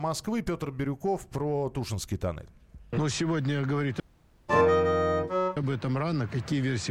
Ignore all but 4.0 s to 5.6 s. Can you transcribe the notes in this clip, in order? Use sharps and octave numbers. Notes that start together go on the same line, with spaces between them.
F2 D#3 F4 D5 A5
D#5
D#5
F#3